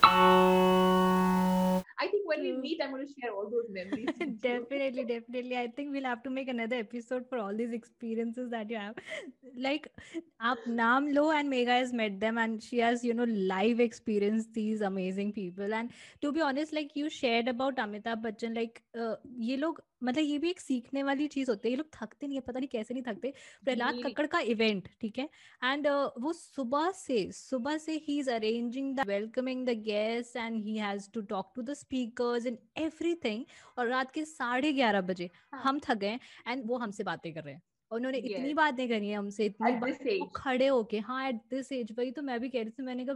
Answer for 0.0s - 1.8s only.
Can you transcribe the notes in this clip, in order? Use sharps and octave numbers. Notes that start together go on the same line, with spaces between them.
F#3 F#4 A5 C#6 E6